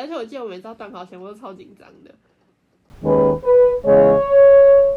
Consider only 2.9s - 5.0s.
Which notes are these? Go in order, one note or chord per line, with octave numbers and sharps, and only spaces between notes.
D#2 D#3 G#3 C#4 B4
B4
E2 C#3 G#3 C#5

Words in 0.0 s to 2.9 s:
而且我记得我每次到段考前，我都超紧张的，